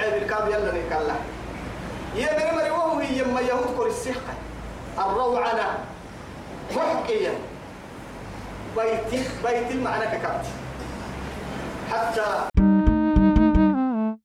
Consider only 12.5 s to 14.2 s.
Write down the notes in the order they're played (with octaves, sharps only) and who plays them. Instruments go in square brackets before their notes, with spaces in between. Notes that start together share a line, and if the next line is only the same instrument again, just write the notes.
[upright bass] G3 [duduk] D#4
[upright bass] A3
G3
A3
G3
[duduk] C4
A3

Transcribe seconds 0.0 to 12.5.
علم الكاب يلا نكالله يا من مري وهو هي ما يهود كل السحقة. الروعنة محكية بيت بيت المعنى ككبت. حتى